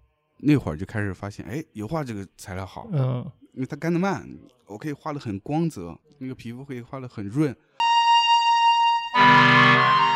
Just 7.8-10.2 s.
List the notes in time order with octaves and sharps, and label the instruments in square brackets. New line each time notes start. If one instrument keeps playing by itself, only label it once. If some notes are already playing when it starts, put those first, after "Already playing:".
Already playing: [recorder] A#5
[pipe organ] C3 D#3 G3 B3 [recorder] B5
[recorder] C6
C#6
C6
A#5